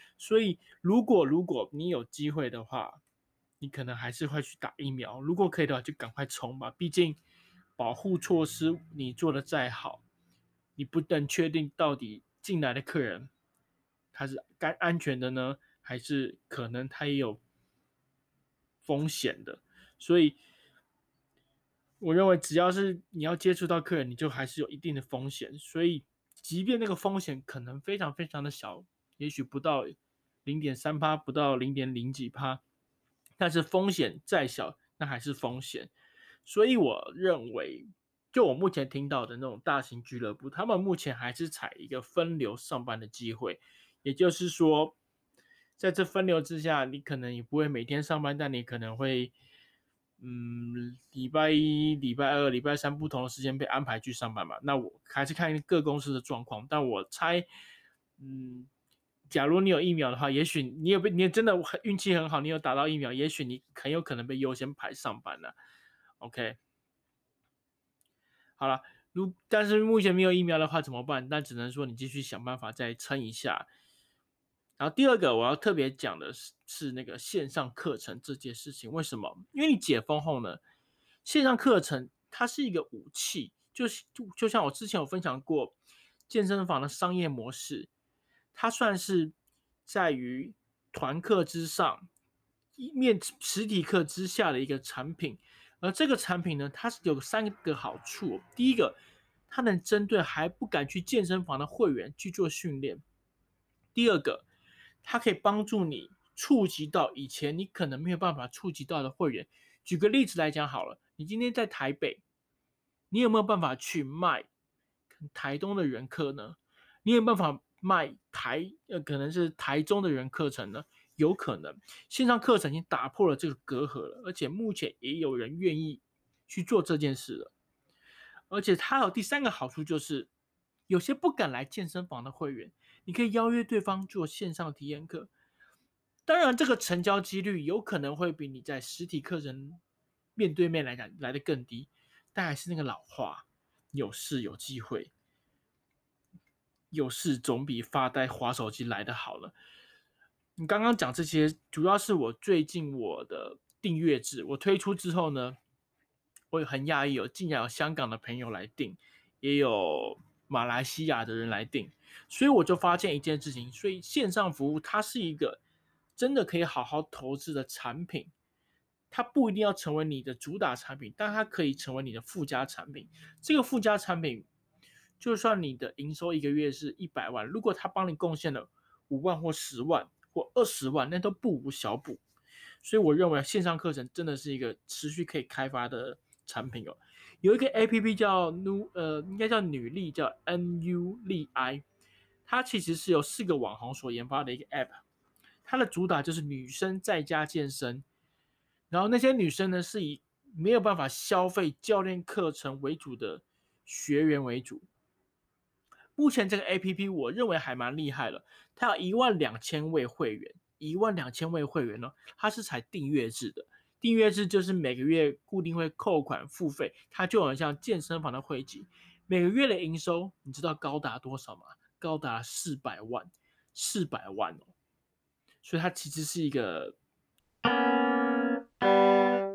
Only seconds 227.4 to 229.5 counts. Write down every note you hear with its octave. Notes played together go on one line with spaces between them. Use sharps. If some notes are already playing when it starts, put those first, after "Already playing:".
A#3 B3 C#4
G3 B3